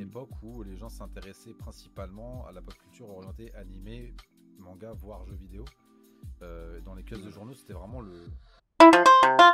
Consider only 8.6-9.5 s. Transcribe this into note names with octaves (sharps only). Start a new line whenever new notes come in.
E4
F3
C5
C3
F4